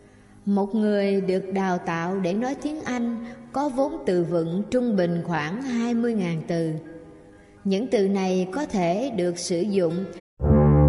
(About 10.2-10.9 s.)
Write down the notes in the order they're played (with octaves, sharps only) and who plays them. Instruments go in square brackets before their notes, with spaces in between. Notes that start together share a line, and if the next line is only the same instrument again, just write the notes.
[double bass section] D2